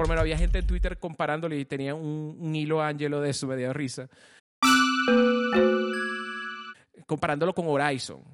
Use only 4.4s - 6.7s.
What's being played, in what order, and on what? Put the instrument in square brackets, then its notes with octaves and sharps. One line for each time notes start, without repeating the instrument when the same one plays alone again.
[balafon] C4 [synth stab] D6 E6 F#6
[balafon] A#3 [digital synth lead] B4
[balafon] A3 F#4 C5
[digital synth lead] G#6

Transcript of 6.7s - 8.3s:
Comparándolo con Horizon.